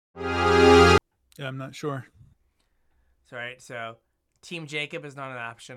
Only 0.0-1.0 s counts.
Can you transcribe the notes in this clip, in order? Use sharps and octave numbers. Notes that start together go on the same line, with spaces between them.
F2 G4 G#4 D#6 F6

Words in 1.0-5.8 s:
yeah I'm not sure. So right, so Team Jacob is not an option.